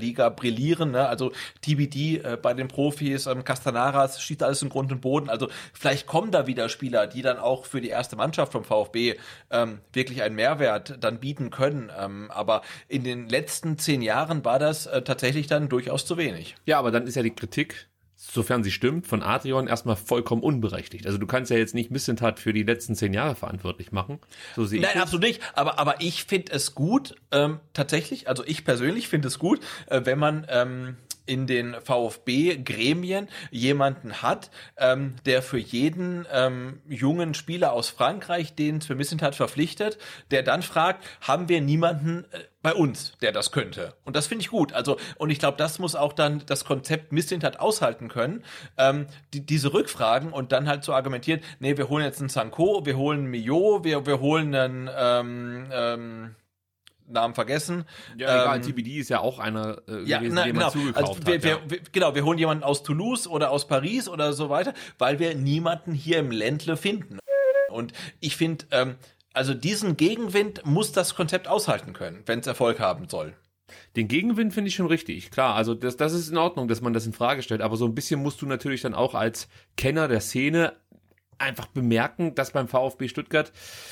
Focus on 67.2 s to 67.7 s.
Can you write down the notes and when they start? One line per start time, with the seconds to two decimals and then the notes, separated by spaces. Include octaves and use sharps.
67.29 C#5
67.44 C5
67.53 C#5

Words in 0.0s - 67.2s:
Liga brillieren, ne? also TBD äh, bei den Profis, ähm, Castanaras schießt alles in Grund und Boden. Also vielleicht kommen da wieder Spieler, die dann auch für die erste erste Mannschaft vom VfB ähm, wirklich einen Mehrwert dann bieten können. Ähm, aber in den letzten zehn Jahren war das äh, tatsächlich dann durchaus zu wenig. Ja, aber dann ist ja die Kritik sofern sie stimmt, von Adrian erstmal vollkommen unberechtigt. Also du kannst ja jetzt nicht Missentat für die letzten zehn Jahre verantwortlich machen. So sehe Nein, ich absolut nicht. Aber, aber ich finde es gut, ähm, tatsächlich, also ich persönlich finde es gut, äh, wenn man ähm, in den VfB-Gremien jemanden hat, ähm, der für jeden ähm, jungen Spieler aus Frankreich, den es für Missentat verpflichtet, der dann fragt, haben wir niemanden äh, bei uns, der das könnte? Und das finde ich gut. Also, und ich glaube, das muss auch dann das Konzept Missentat aushalten können, ähm, die, diese Rückfragen und dann halt zu argumentieren, nee, wir holen jetzt einen Sanko, wir holen einen Mio, wir, wir holen einen ähm, ähm, Namen vergessen. Ja, egal, ähm, TBD ist ja auch einer äh, ja, gewesen, na, den man genau. zugekauft also wir, hat. Wir, wir, genau, wir holen jemanden aus Toulouse oder aus Paris oder so weiter, weil wir niemanden hier im Ländle finden.